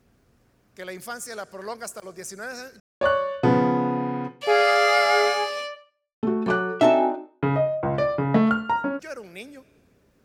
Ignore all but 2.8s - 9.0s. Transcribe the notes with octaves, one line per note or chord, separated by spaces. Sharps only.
C#5 D5 C#6 F#6
C#3 F3 B3
G#4 D5 F5
A3 F#4
F#3 A4 D6 F#6
C4 D4 D#4 F#4 A4 E5 G5 G#5
C#3
D#5
C#2
D5
C#3
A3
F6
A#5
C#4